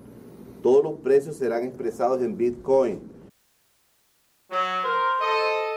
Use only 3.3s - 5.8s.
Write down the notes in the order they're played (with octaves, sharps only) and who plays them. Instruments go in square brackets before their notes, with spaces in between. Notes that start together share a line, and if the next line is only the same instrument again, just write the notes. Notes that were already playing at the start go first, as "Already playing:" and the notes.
[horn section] F#3
[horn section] A#4 [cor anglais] C5
[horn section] A4 D#5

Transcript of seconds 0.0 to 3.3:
Todos los precios serán expresados en Bitcoin.